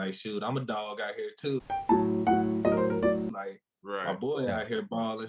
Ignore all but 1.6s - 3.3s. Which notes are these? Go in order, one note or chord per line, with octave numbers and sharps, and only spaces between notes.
G5
A2 F#3 A5
A2 F#3 F#5
A2 F#3 D#5
A#4
C5
A#4
A2 F#3 D5